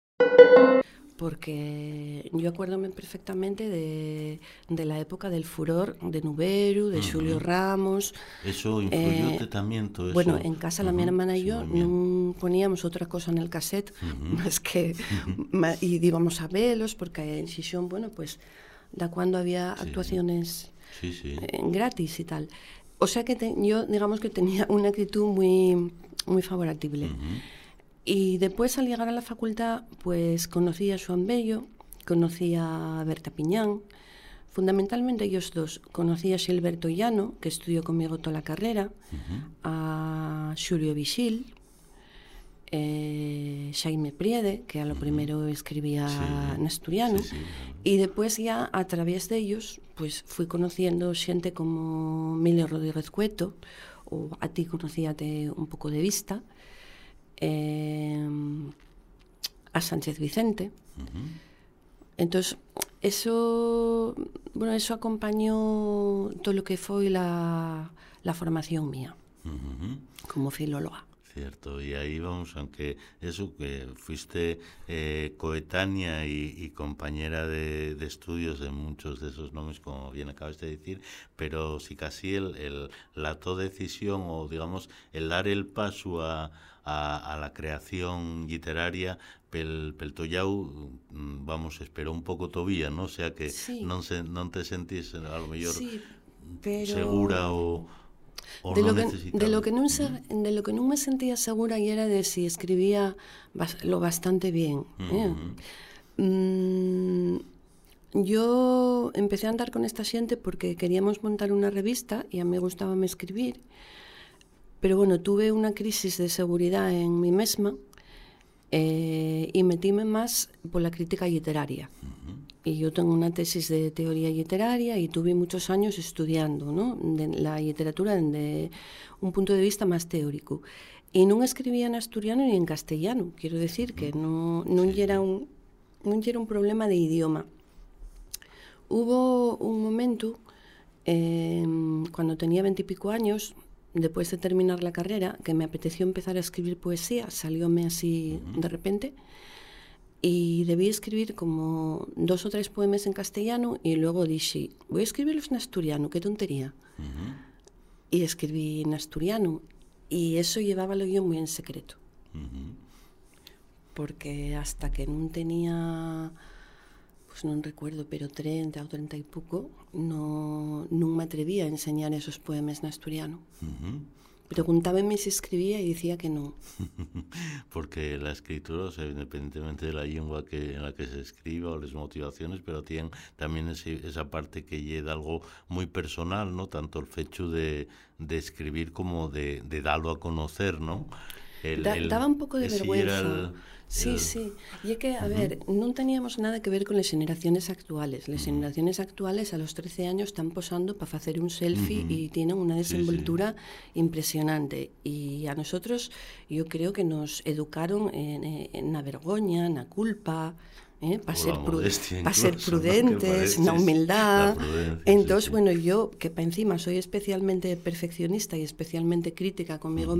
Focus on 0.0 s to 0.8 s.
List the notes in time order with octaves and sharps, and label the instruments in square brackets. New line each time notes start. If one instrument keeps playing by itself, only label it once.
[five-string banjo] B4
B4
C4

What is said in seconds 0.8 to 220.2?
porque yo acuérdome perfectamente de, de la época del furor de Nuberu, de Julio Ramos. eso influyó Eh, también todo eso Bueno, en casa la mi hermana y yo non poníamos outra cosa en el cassette más que y íbamos a velos porque en Xixón, bueno, pues da cuando había Sí. actuaciones sí. eh, gratis y tal. O sea que te- yo, digamos que tenía una actitud muy, muy favorable. Y después al llegar a la facultad, pues conocí a Joan Bello, conocí a Berta Piñán, fundamentalmente ellos dos. Conocí a Silberto Llano, que estudió conmigo toda la carrera, a Xulio Vigil, eh, Xaime Priede, que a lo primero escribía Sí. en asturiano, Sí, sí, claro. y después ya a través de ellos pues fui conociendo xente como Emilio Rodríguez Cueto o a ti conocíate un pouco de vista eh, a Sánchez Vicente. Entonces eso bueno eso acompañó todo lo que foi la, la formación mía como filóloga Cierto, y ahí vamos, aunque eso que fuiste eh, coetánea y, y compañera de, de estudios de muchos de esos nombres, como bien acabas de decir, pero sí casi el, el, la to decisión o digamos el dar el paso a, a, a la creación literaria pel, pel Tollau, mm, vamos, esperó un pouco todavía, ¿no? O sea que Sí. non, se, te sentís a lo sí, pero segura o de lo que de lo que non se, de lo que non me sentía segura y era de si escribía bas- lo bastante bien eh. Mm, yo empecé a andar con esta xente porque queríamos montar unha revista e a mí gustaba me escribir. Pero bueno, tuve unha crisis de seguridade en mí mesma eh, e metíme máis pola crítica literaria. Uh -huh. E eu tengo unha tesis de teoría literaria e tuve muchos años estudiando ¿no? de la literatura desde un punto de vista máis teórico. E non escribía en asturiano ni en castellano, quero decir que non, non sí. era un non era un problema de idioma. Hubo un momento, eh, cuando tenía veintipico años, después de terminar la carrera, que me apeteció empezar a escribir poesía, salióme así de repente, y debí escribir como dos o tres poemas en castellano y luego dije, voy a escribirlos en asturiano, qué tontería. Uh -huh. Y escribí en asturiano y eso llevábalo yo muy en secreto. Uh -huh. Porque hasta que no tenía pues non recuerdo, pero 30 ou 30 e pouco, no, non me atrevía a enseñar esos poemas en asturiano. Uh -huh. Preguntábame se escribía e dicía que non. Porque la escritura, o sea, independientemente de la lengua que, en la que se escriba o las motivaciones, pero tienen también ese, esa parte que llega algo muy personal, ¿no? Tanto el fecho de, de escribir como de, de darlo a conocer, ¿no? El, da, el, daba un pouco de vergüenza. El, sí, sí. Y é que, a uh -huh. ver, non teníamos nada que ver con as generaciones actuales. Las uh -huh. generaciones actuales a los 13 años están posando para facer un selfie uh -huh. y tienen una desenvoltura sí, sí. impresionante. Y a nosotros, yo creo que nos educaron en, en na vergoña, na culpa, ¿eh? para ser, pru pa ser prudentes, na humildad. Entonces, sí, sí. bueno, yo que para encima soy especialmente perfeccionista y especialmente crítica conmigo uh -huh.